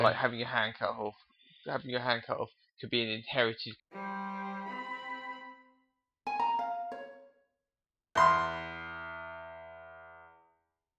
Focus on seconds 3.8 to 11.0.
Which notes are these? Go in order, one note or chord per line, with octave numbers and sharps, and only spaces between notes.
G3 C5
C4 B5
G#5
A#5
F5
C#5
E2 C6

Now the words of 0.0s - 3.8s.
like having your hand cut off, having your hand cut off could be an inherited